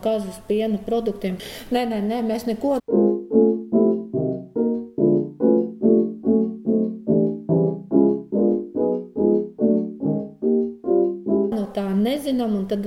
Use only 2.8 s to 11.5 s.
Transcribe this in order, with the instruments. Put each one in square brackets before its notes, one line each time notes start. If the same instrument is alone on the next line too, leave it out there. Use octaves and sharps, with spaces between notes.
[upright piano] G#3 C4 F4 A#4
A3 C#4 F4 A4
F3 A3 C4 E4 G4
C3 D#3 F#3
A#3 D#4 F#4 A#4
D3 F3 G#3 B3 E4
F3 A3 C#4 F#4 B4
F3 A3 D4 G4
F#3 A3 C#4 F#4
F#3 A3 C4 D#4
E3 A3 D4 G4
C#3 E3 G3 C4
C#3 F3 G#3 C#4 E4
G#3 B3 D4 F4 A#4
F#3 B3 D#4 G#4 B4
F3 G#3 B3 D#4 G#4
F#3 A3 D4 F#4 A4
D#3 G#3 C#4
A#3 D#4 G4
G3 C4 F4
G#3 C#4 E4 G4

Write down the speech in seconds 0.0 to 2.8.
kazas piena produktiem. Nē, nē, nē mēs neko